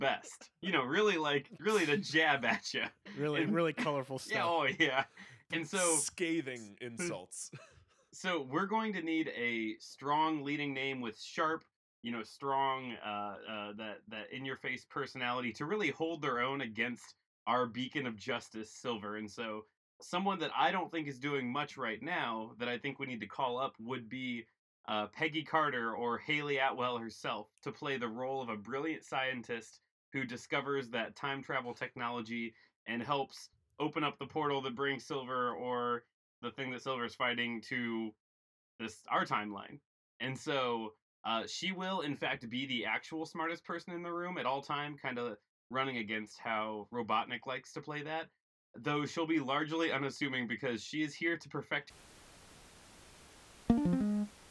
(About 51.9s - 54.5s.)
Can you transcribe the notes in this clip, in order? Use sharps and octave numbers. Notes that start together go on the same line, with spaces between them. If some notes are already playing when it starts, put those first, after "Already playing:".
A#3
D4
F3
C4
G#3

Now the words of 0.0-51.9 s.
best? You know, really like, really the jab at you. really, and- really colorful stuff. Yeah, oh yeah. And so, scathing insults. so we're going to need a strong leading name with sharp, you know, strong, uh, uh, that that in your face personality to really hold their own against our beacon of justice, Silver. And so, someone that I don't think is doing much right now that I think we need to call up would be uh, Peggy Carter or Hayley Atwell herself to play the role of a brilliant scientist who discovers that time travel technology and helps open up the portal that brings Silver or the thing that Silver is fighting to this our timeline. And so uh, she will, in fact, be the actual smartest person in the room at all time, kind of running against how Robotnik likes to play that. Though she'll be largely unassuming because she is here to perfect